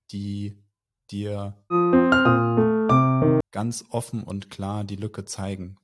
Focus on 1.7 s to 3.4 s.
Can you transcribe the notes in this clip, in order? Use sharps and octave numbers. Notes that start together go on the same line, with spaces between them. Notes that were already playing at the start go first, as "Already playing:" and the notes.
Already playing: F3 D#6
C4
F6
A#2 D#6
A3
C3 D6
D#3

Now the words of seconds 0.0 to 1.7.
die dir